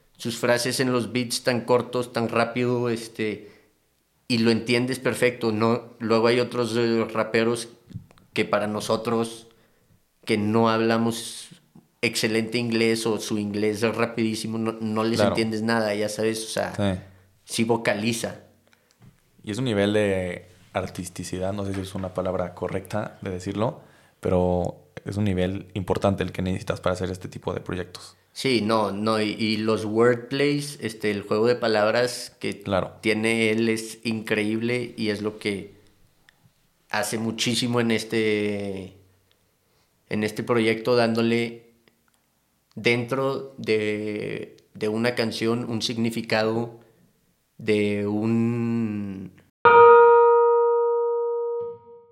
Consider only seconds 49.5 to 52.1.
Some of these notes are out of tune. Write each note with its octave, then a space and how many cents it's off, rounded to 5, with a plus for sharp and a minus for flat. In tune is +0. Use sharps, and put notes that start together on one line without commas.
A#4 +20 D#6 +0